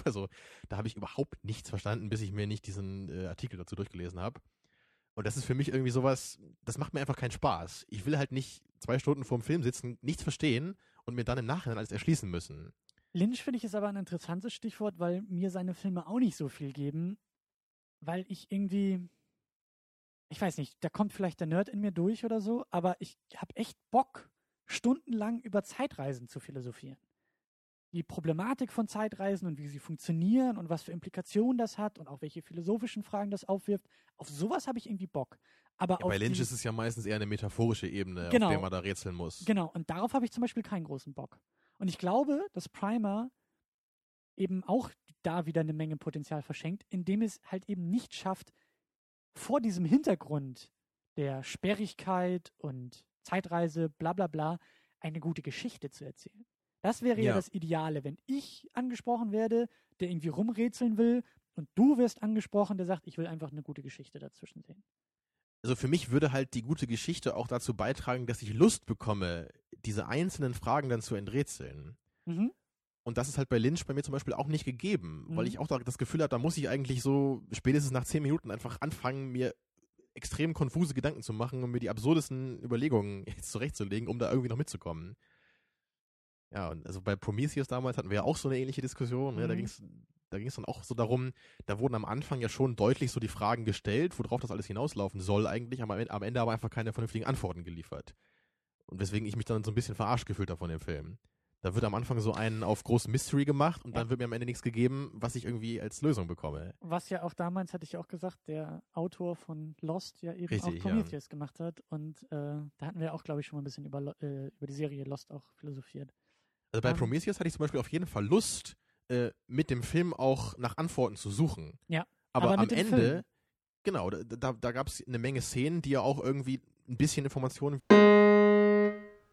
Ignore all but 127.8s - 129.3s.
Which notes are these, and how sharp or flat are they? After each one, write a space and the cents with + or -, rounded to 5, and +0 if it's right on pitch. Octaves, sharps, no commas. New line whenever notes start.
G#3 -5